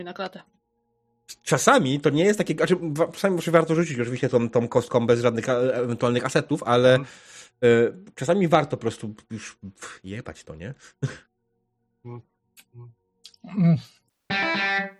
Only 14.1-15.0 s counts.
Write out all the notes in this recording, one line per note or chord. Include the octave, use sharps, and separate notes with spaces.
G3
E4
G3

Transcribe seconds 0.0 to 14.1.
na klatę. Czasami to nie jest takie, znaczy czasami może warto rzucić oczywiście tą, tą kostką bez żadnych e, ewentualnych asetów, ale e, czasami warto po prostu już jebać to, nie? Mm.